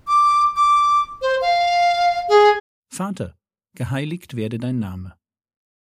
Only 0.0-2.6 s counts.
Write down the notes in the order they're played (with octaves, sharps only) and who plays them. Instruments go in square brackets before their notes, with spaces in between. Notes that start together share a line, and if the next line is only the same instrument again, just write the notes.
[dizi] D6
D6
C5
F5
G#4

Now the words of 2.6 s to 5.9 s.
Vater, geheiligt werde dein Name.